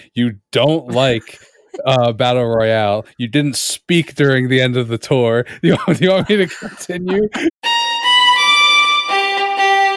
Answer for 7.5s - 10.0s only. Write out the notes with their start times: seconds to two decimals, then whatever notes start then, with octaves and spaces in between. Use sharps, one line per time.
7.62 A#5
8.02 B5
8.37 D6
9.08 G4
9.55 G4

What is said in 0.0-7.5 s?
You don't like uh, Battle Royale. You didn't speak during the end of the tour. Do you, do you want me to continue